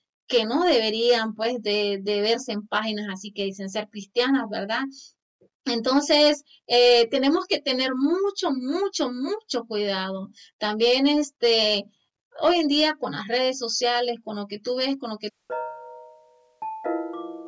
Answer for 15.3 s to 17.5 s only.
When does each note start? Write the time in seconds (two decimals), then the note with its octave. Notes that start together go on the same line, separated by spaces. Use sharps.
15.50 B4 C#5 D#5 A#5
16.62 A5
16.84 E4 F4 A#4 B4 D#5 F5
17.13 D6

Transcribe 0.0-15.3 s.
que no deberían pues de verse en páginas así que dicen ser cristianas, ¿verdad? Entonces, eh, tenemos que tener mucho, mucho, mucho cuidado. También, este, hoy en día con las redes sociales, con lo que tú ves, con lo que